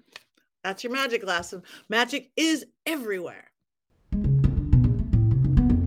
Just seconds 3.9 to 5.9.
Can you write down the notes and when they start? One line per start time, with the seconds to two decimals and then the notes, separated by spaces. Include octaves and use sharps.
4.12 G#3
4.24 C#3
4.44 F2
4.57 D3
4.73 B2
4.84 A#1
4.99 A3
5.13 A2
5.31 C3
5.44 F1
5.57 B3
5.70 F2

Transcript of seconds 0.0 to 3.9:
That's your magic lesson. Magic is everywhere.